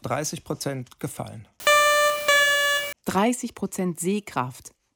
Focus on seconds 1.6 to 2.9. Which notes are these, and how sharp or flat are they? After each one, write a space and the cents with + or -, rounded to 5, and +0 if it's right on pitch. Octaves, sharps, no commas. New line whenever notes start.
D5 +10
D5 -40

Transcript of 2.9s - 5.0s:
30 Prozent Sehkraft.